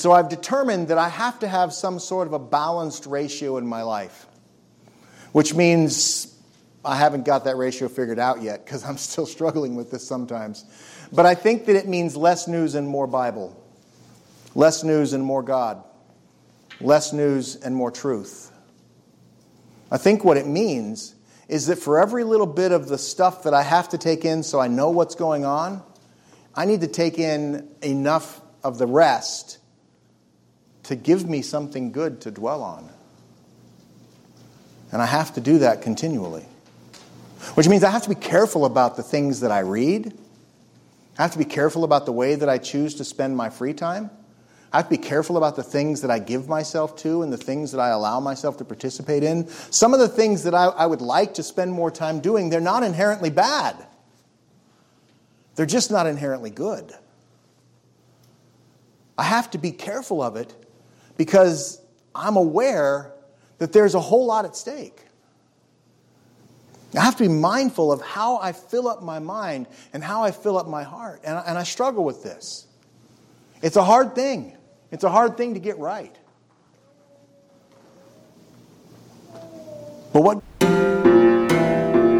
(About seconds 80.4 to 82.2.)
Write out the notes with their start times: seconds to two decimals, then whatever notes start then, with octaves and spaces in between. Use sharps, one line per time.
80.61 F3 G3
81.05 A#2
81.49 A#2 E3
81.94 A#2